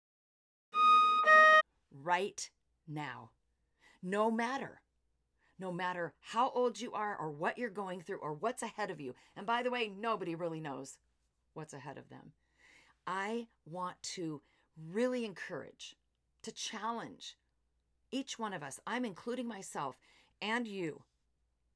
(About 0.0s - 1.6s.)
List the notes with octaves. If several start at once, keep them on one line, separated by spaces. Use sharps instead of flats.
D#6
D#5